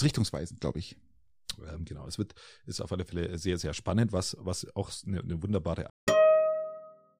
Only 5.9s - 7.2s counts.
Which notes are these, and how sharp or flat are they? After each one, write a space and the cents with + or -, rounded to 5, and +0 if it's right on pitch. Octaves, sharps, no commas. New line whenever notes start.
D#5 +20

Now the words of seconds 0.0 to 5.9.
richtungsweisend, glaube ich. Ähm, genau, es wird, ist auf alle Fälle sehr, sehr spannend. Was, was auch eine, eine, wunderbare